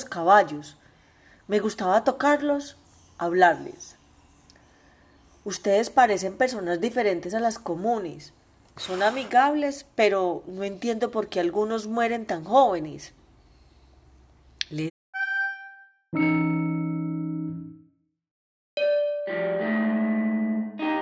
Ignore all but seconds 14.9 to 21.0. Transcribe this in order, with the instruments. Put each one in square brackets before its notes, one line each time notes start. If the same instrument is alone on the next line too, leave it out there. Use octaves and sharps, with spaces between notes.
[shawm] G5
[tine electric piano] E3 C#4 D#4 E6 C#7
[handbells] D5
[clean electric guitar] F3 G3
G#2 A3
D#4 G4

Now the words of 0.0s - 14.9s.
caballos. Me gustaba tocarlos, hablarles. Ustedes parecen personas diferentes a las comunes. Son amigables, pero no entiendo por qué algunos mueren tan jóvenes. Le